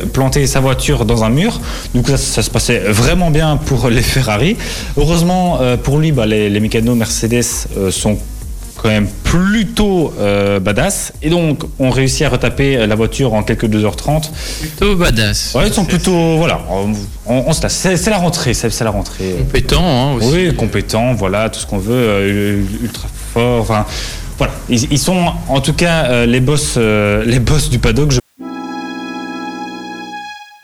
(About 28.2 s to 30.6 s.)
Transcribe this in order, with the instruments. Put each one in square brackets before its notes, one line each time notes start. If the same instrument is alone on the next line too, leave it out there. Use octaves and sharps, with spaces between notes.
[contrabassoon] B1 [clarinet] C4 [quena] E4 [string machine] G#5